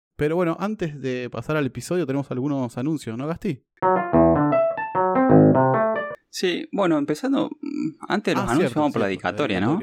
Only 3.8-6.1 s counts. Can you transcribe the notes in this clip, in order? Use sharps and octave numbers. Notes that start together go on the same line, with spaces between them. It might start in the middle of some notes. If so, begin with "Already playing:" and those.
F#3
F4
E2
D3
E5
A5
F#3
C4
G#1
C3
A3
D5